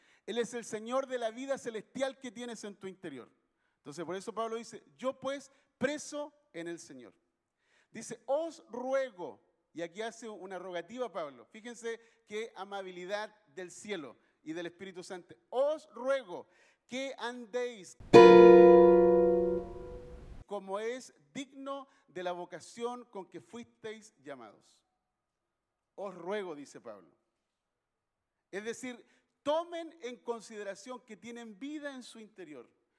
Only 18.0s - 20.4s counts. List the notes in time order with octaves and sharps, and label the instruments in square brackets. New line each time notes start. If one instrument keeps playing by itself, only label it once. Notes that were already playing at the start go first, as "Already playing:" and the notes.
[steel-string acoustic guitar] F#3 F4 A#4 B4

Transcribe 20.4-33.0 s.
como es digno de la vocación con que fuisteis llamados. Os ruego, dice Pablo. Es decir, tomen en consideración que tienen vida en su interior.